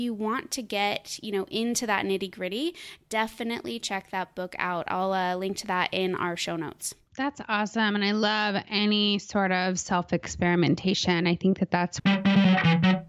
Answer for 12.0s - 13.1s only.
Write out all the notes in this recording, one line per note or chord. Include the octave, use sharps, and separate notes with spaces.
G3
G3
G3
F#3
E3
F#3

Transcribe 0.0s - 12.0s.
you want to get, you know, into that nitty gritty, definitely check that book out. I'll uh, link to that in our show notes. That's awesome. And I love any sort of self experimentation. I think that that's